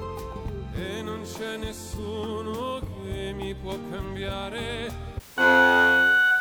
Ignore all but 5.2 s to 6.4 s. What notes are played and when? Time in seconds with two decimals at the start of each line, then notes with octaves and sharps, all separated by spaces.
5.38 F2 F#5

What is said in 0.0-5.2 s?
e non c'è nessuno mi può cambiare,